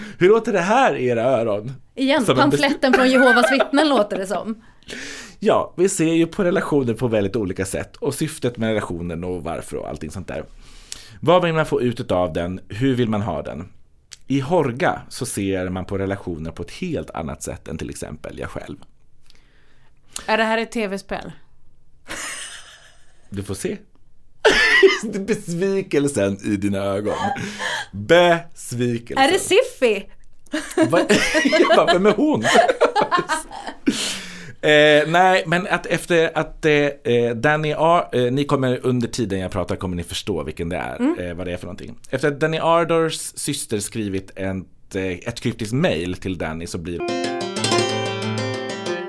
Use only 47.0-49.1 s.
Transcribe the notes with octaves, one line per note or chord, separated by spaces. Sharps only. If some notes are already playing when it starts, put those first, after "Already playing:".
Already playing: F4
C4
C3
G3
A2 A4
G4
C4 F4
G4
A2
G3
A2
C4
A2
G3
F3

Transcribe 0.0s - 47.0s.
Hur låter det här i era öron? Igen, Som en pamfletten från Jehovas vittnen låter det som. Ja, vi ser ju på relationer på väldigt olika sätt och syftet med relationen och varför och allting sånt där. Vad vill man få ut av den? Hur vill man ha den? I Horga så ser man på relationer på ett helt annat sätt än till exempel jag själv. Är det här ett tv-spel? Du får se. Besvikelsen i dina ögon. Besvikelsen. Är det Siffi? Vem är hon? Eh, nej, men att efter att eh, eh, Danny Ar- eh, ni kommer under tiden jag pratar kommer ni förstå vilken det är, eh, vad det är för någonting. Efter att Danny Ardors syster skrivit ett, eh, ett kryptiskt mail till Danny så blir